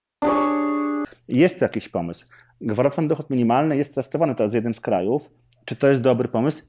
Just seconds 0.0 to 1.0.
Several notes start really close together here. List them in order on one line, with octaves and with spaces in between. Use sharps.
D4 G#4 C#5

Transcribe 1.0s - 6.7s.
Jest to jakiś pomysł. Gwarantowany dochód minimalny jest testowany teraz w jednym z krajów. Czy to jest dobry pomysł?